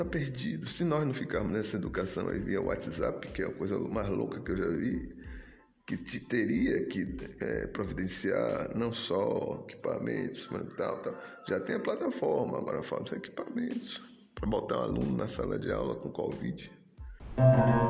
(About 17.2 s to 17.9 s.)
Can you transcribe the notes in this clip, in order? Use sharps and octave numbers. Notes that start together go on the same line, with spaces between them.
C3
A2
A#2
A#2